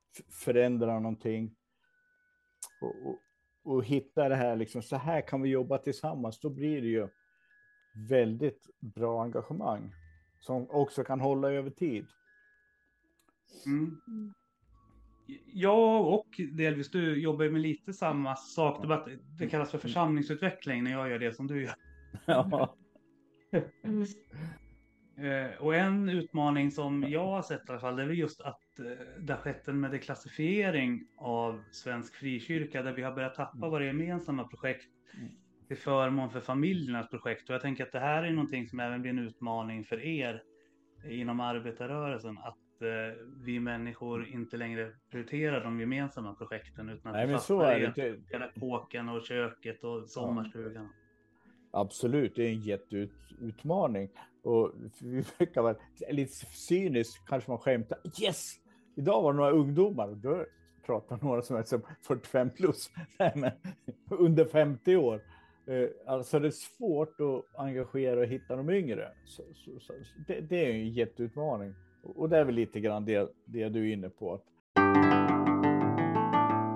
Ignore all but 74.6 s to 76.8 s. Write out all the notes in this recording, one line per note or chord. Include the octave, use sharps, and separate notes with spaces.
G2 G4 G5
D3
E4 E5
B3
G2
G2
D3
A2
E3
A3
A2 D4 D5
A2